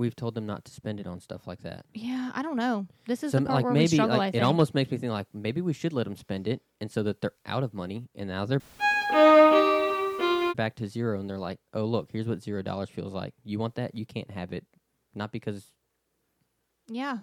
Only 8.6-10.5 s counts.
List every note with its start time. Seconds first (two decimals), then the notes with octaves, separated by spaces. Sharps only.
8.80 G#5
9.12 D#4
9.51 G4
10.20 F4